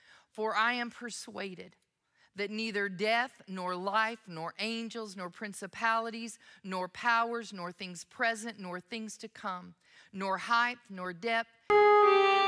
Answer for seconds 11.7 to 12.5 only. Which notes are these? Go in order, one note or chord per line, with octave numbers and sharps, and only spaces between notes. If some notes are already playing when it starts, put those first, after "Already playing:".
Already playing: G#4
G4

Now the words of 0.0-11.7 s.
For I am persuaded that neither death, nor life, nor angels, nor principalities, nor powers, nor things present, nor things to come, nor height, nor depth,